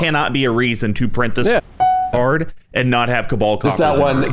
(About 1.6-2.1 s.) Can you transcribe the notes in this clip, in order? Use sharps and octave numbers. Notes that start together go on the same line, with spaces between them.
F#5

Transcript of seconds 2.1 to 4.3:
card and not have Cabal coffers. Just that in one, green.